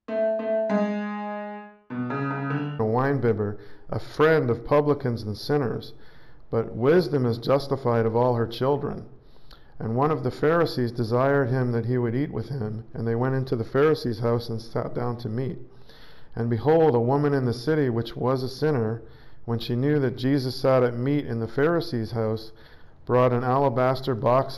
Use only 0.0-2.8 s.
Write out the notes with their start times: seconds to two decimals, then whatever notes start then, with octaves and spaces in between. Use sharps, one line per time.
0.08 A3
0.39 A3
0.69 G#3
1.90 B2
2.10 C#3
2.30 C#3
2.50 D3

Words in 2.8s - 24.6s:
a winebibber, a friend of publicans and sinners. But wisdom is justified of all her children. And one of the Pharisees desired him that he would eat with him, and they went into the Pharisee's house and sat down to meat. And behold, a woman in the city which was a sinner, when she knew that Jesus sat at meat in the Pharisee's house, brought an alabaster box